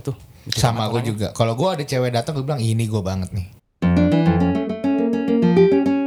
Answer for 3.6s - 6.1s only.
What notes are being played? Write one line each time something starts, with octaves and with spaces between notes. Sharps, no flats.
F2
D4
E3
F2
C#4
A3
A3
C#4
A#3
C#4
A#3
F3
G4
C#4
C#4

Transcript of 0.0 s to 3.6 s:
tuh. Gitu Sama gue juga. Kalau gue ada cewek datang gue bilang ini gue banget nih.